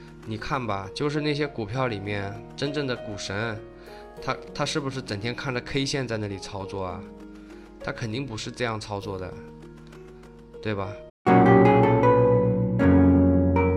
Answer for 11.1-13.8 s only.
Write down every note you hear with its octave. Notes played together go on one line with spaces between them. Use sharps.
B1 A#2 F#3 A#3 C#4 F#4
G4
G#4
A4
B4
F2 C#3 F#3 A#3 C#4
A#4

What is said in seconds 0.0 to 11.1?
你看吧，就是那些股票里面真正的股神，他他是不是整天看着 K 线在那里操作啊？他肯定不是这样操作的，对吧？